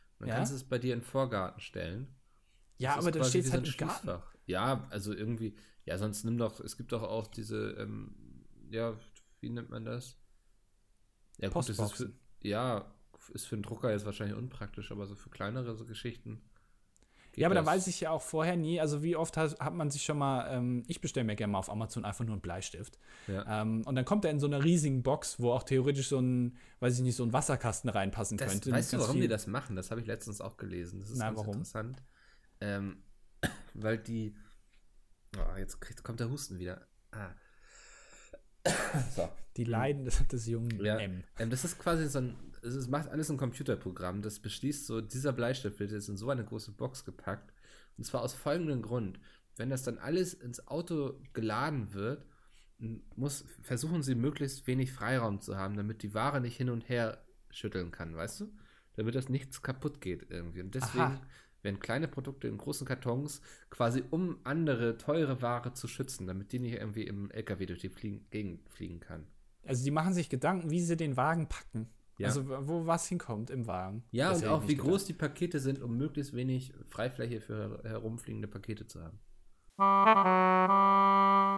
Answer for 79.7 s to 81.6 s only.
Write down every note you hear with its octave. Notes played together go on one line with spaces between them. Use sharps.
G3
A3
G3
F#3
G3